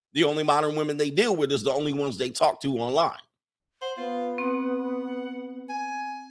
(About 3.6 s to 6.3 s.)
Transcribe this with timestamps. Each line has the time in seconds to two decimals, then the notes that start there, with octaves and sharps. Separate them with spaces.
3.82 C5 F#5
3.97 B3 F4
4.38 C4 F#5
5.69 G#5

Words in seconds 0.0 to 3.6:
The only modern women they deal with is the only ones they talk to online.